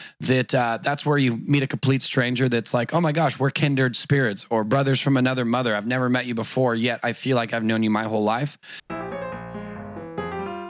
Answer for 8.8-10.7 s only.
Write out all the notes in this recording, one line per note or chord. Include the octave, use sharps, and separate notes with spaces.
A#1 E4
G4
A#1 C#5
C5
A#1
G#3
G1
E3
F2 G#4
G4
G3
F4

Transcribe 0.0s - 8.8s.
that uh, that's where you meet a complete stranger that's like, oh my gosh, we're kindred spirits or brothers from another mother. I've never met you before, yet I feel like I've known you my whole life.